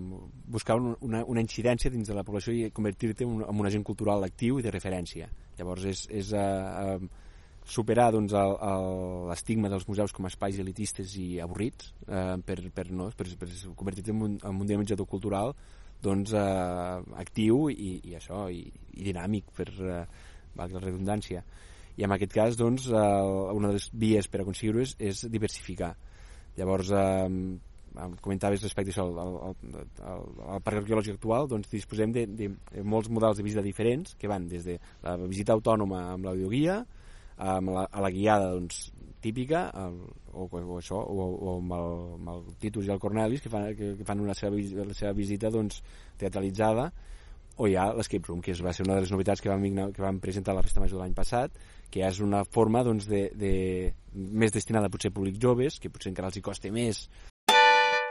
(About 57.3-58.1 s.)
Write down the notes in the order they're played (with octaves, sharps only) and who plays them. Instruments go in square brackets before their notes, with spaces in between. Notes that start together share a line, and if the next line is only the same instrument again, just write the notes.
[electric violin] B4 D5 [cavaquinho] A5